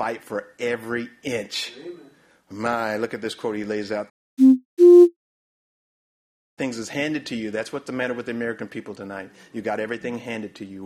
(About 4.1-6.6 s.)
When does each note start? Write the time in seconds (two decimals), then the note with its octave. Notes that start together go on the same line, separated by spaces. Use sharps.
4.39 C4
4.79 F4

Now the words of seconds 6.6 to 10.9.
Things is handed to you. That's what's the matter with the American people tonight. You got everything handed to you.